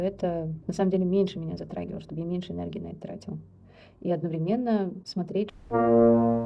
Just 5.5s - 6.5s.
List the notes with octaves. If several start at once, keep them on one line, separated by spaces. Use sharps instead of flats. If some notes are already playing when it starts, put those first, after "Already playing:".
A#2 A#3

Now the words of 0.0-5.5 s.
это на самом деле меньше меня затрагивало, чтобы я меньше энергии на это тратил. И одновременно смотреть,